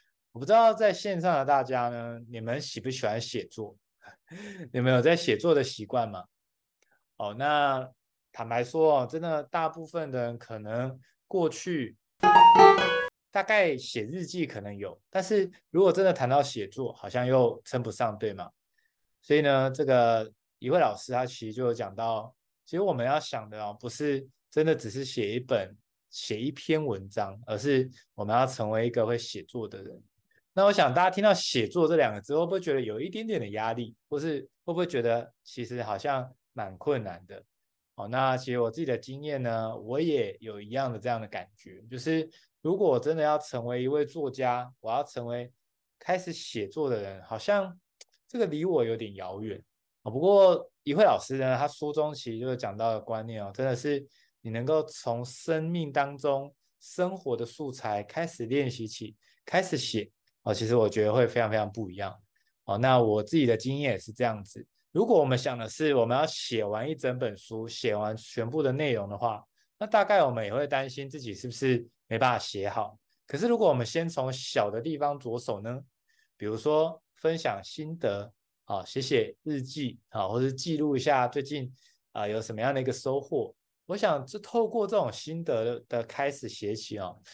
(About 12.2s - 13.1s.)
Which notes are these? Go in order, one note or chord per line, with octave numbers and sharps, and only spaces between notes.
G#4
A#5
G4 A4
B4 C#5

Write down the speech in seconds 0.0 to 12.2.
我不知道在线上的大家呢，你们喜不喜欢写作？你们有在写作的习惯吗？哦，那坦白说哦，真的大部分的人可能过去。